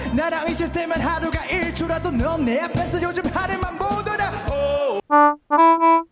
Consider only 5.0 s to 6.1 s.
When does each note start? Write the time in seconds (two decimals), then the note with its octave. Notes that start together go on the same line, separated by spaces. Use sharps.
5.12 D4
5.51 D4
5.57 E4
5.80 E4